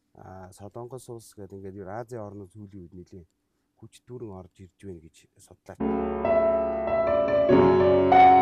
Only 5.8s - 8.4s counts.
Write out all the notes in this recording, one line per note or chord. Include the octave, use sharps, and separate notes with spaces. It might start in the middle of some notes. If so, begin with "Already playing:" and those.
Already playing: C#2 C#3 F#3 A3
E5
E5
D5
D5
F#2 C#3 F#3 C#5
D5
F#5